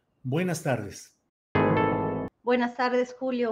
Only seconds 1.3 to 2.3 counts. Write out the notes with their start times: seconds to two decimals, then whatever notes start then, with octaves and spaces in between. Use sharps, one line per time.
1.55 G#1 G#2 E3 A3 G#4
1.77 A4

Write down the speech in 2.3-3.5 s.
Buenas tardes, Julio.